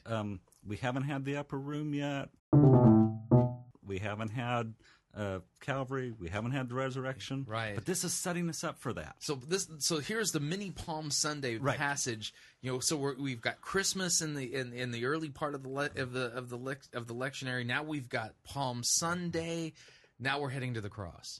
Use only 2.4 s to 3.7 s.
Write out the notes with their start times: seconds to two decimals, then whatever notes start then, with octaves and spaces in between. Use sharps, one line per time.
2.53 D3
2.63 C3
2.73 B2
2.83 A2
3.31 B2